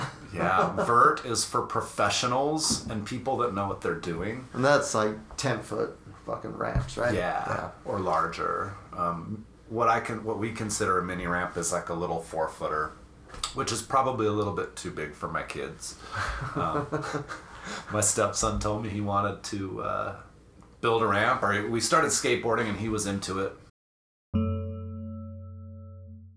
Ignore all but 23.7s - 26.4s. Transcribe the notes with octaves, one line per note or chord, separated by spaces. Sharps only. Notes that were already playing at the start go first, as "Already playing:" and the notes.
F#2 A3